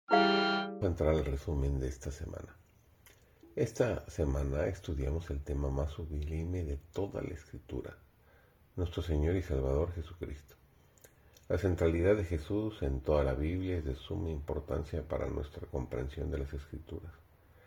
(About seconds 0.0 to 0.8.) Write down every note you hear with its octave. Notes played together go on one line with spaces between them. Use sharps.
E3 G3 E4 G#4 F5 G5 F6